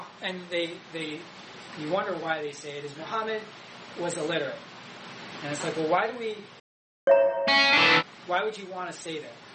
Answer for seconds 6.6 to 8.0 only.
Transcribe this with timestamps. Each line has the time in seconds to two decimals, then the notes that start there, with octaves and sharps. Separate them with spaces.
7.07 C#5 E5 A#5
7.48 C#4
7.73 E3 D4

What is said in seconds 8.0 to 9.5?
why would you want to say that?